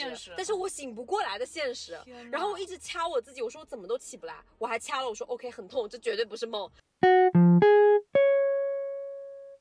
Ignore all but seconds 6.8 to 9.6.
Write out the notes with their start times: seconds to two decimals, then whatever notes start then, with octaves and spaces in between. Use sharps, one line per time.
7.03 F#4
7.35 F3
7.62 G#4
8.15 C#5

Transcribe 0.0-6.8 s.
现实。但是我醒不过来的现实。然后我一直掐我自己，我说我怎么都起不来，我还掐了，我说 OK 很痛，这绝对不是梦。